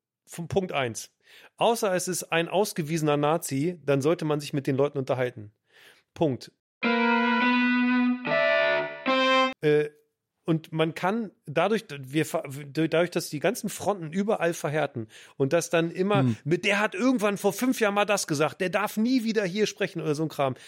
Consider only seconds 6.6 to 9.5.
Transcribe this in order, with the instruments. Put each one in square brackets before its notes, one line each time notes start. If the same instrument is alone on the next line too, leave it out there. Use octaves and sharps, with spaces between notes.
[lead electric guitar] A#3 [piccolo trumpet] B4
[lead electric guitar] B3
[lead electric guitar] D3 E5 [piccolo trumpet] D5
[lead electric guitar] C4 [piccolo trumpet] C5